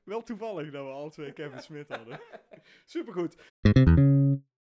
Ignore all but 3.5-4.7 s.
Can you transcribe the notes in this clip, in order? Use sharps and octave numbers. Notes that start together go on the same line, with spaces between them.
G#2
C3
E2
C#3